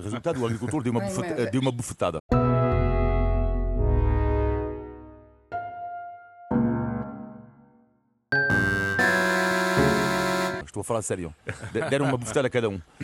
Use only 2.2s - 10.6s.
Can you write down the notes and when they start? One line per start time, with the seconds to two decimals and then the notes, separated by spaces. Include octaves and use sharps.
2.32 B2 B3 F#4 G#4 E5 E6
2.72 F1 F2
3.77 C2 G#2 B2 D#4 G#4
5.52 F5
6.51 C#2 A#2
8.32 C#3 G#5 G6
8.50 A#1 G2 G#5
8.99 F#3 B3 E4 F4 G#6 A6
9.77 D2 C#3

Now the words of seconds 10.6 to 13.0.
Estou a falar sério. Deram uma bufetada a cada um.